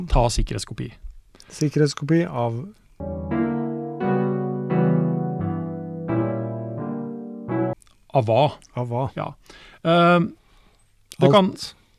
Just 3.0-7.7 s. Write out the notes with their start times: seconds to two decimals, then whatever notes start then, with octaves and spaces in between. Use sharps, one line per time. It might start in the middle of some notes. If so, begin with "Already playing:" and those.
Already playing: E2 D3 G3 C#4
3.31 D3 A#3 E4
4.00 C#3 G3 B3 F#4
4.70 C#3 E3 G3 B3 F#4
5.39 G2 E3 B3
6.08 A#2 G3 C#4 E4
6.77 D3 G3 A#3
7.48 B2 F#3 C#4 E4